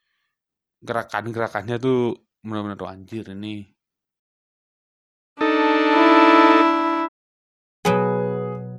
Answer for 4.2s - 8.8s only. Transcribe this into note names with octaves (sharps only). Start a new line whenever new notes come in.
D4 D#4 A4
E4
B2 F#3 B3 G#4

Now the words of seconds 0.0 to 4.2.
gerakan-gerakannya tuh benar-benar tuh anjir ini